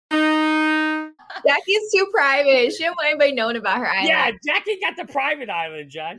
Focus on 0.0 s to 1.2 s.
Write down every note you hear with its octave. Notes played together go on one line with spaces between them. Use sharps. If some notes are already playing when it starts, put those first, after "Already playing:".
D#4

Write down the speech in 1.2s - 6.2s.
Jackie's too private. She don't want anybody knowing about her island. Yeah, Jackie got the private island, John.